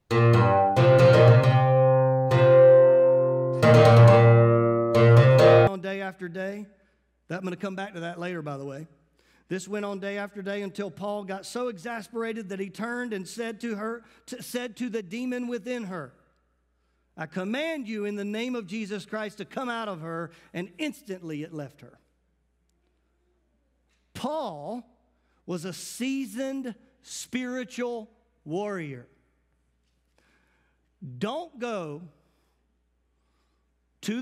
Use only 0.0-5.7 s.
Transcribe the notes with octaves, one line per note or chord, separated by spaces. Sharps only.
A#2
G2
C3 F3
C3 F3
A#2 D#3
C3
C3
C3 F3
A#2 D#3
A#2 D#3
A#2
G2
A#2
A#2
C3
A#2 D#3